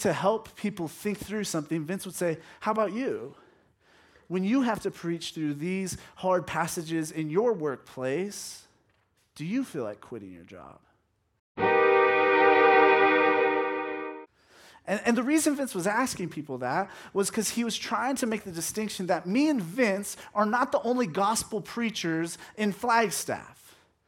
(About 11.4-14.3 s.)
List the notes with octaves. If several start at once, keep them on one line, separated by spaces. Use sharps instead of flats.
D#4 G4 A#4 B4